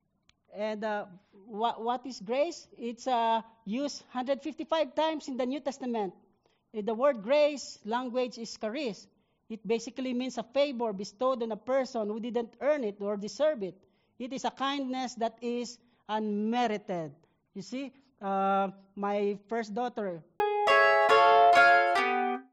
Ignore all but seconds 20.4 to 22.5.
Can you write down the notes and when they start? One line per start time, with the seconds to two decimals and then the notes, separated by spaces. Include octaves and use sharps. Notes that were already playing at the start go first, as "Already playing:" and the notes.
Already playing: G#4
20.67 G#4 C#5 E5
21.09 F4 A4 C#5 F5
21.53 F4 A4 C#5 F5
21.95 B3 D4 G4